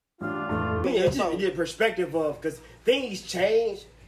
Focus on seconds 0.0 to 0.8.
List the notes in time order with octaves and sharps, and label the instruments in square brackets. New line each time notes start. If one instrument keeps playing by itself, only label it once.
[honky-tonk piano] A1 [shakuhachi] D4 [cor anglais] F4
[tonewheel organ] F2 A2 A4 [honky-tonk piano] E3 A3 [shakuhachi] D4